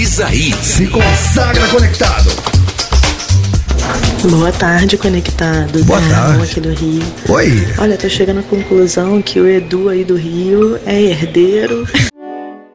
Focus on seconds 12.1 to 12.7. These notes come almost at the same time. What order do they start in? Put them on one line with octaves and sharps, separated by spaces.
D4 F#4 G#3 B3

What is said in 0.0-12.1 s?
Se consagra conectado. Boa tarde, conectados. Boa É a tarde. Aqui do Rio. Oi. Olha, tô chegando à conclusão que o Edu aí do Rio é herdeiro